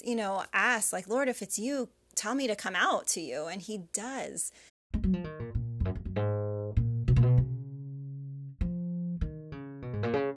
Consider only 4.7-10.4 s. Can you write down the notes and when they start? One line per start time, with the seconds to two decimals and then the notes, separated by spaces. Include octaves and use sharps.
4.94 G#3
5.04 F#3
5.14 F3
5.24 D#3
5.40 A#2
5.55 A#2
5.80 F2
5.85 F#2
5.95 F2
6.05 F#2
6.16 G#2
6.77 A#2
7.08 B2
7.16 A#2
7.22 B2
7.38 C#3
8.61 F3
9.21 D#3
9.52 C#3
9.82 B2
9.93 G#2
10.03 A#2
10.13 C#3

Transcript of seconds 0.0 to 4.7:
you know, asks, like, Lord, if it's you, tell me to come out to you. And he does.